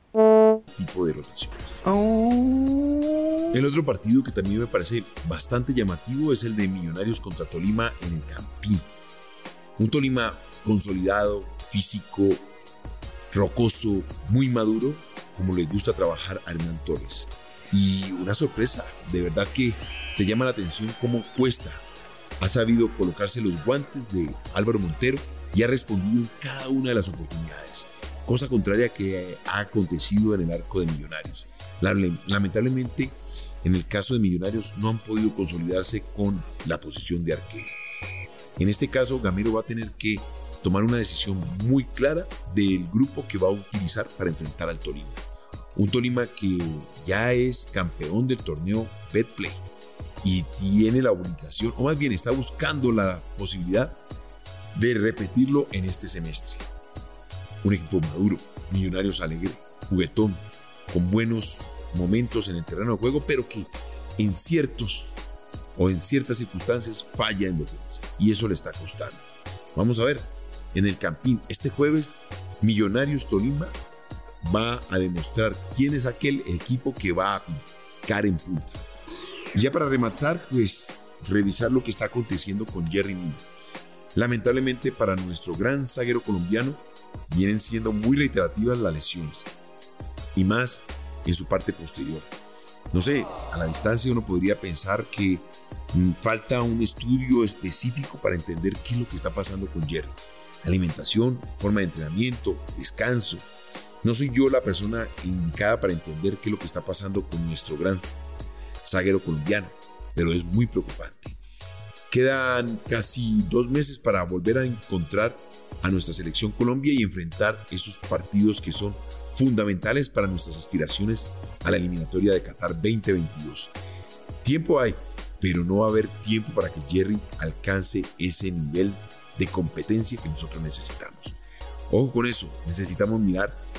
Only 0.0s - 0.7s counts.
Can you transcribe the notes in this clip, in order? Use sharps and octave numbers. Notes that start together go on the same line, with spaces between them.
A3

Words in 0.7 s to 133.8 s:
tipo de rotaciones. Oh. El otro partido que también me parece bastante llamativo es el de Millonarios contra Tolima en el Campín. Un Tolima consolidado, físico, rocoso, muy maduro, como le gusta trabajar a Hernán Torres. Y una sorpresa, de verdad que te llama la atención cómo cuesta. Ha sabido colocarse los guantes de Álvaro Montero y ha respondido en cada una de las oportunidades, cosa contraria que ha acontecido en el arco de Millonarios. Lamentablemente, en el caso de Millonarios no han podido consolidarse con la posición de arquero. En este caso, Gamero va a tener que tomar una decisión muy clara del grupo que va a utilizar para enfrentar al Tolima. Un Tolima que ya es campeón del torneo Betplay y tiene la obligación, o más bien está buscando la posibilidad de repetirlo en este semestre. Un equipo maduro, Millonarios alegre, juguetón, con buenos momentos en el terreno de juego, pero que en ciertos o en ciertas circunstancias falla en defensa. Y eso le está costando. Vamos a ver, en el Campín este jueves, Millonarios Tolima va a demostrar quién es aquel equipo que va a picar en punta. Ya para rematar, pues revisar lo que está aconteciendo con Jerry Mina. Lamentablemente para nuestro gran zaguero colombiano vienen siendo muy reiterativas las lesiones y más en su parte posterior. No sé, a la distancia uno podría pensar que mm, falta un estudio específico para entender qué es lo que está pasando con Jerry. Alimentación, forma de entrenamiento, descanso, no soy yo la persona indicada para entender qué es lo que está pasando con nuestro gran zaguero colombiano, pero es muy preocupante. Quedan casi dos meses para volver a encontrar a nuestra selección Colombia y enfrentar esos partidos que son fundamentales para nuestras aspiraciones a la eliminatoria de Qatar 2022. Tiempo hay, pero no va a haber tiempo para que Jerry alcance ese nivel de competencia que nosotros necesitamos. Ojo con eso, necesitamos mirar